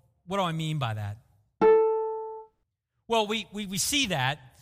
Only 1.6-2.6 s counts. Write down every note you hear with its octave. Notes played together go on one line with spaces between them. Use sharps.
A4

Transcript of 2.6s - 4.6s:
Well, we, we, we see that